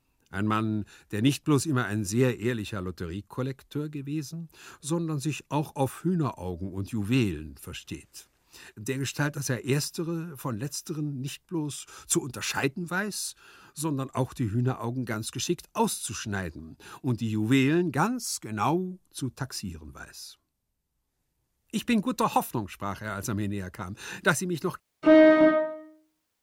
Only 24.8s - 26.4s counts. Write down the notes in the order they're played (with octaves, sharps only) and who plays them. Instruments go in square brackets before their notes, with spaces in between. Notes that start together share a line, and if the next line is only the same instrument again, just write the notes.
[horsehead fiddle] D#4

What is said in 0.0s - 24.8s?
Ein Mann, der nicht bloß immer ein sehr ehrlicher Lotteriekollekteur gewesen, sondern sich auch auf Hühneraugen und Juwelen versteht der Gestalt, dass er erstere von letzteren nicht bloß zu unterscheiden weiß, sondern auch die Hühneraugen ganz geschickt auszuschneiden und die Juwelen ganz genau zu taxieren weiß. Ich bin guter Hoffnung, sprach er, als er mir näher kam, dass Sie mich noch